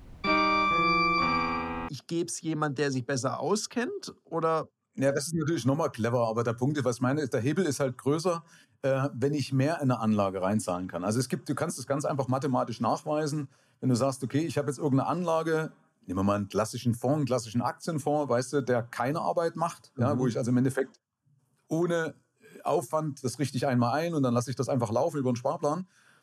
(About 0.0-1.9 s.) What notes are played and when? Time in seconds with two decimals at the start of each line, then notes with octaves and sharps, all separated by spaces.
0.24 G3 D#4 D6
0.71 E3 F3
1.18 E2 C4 C#6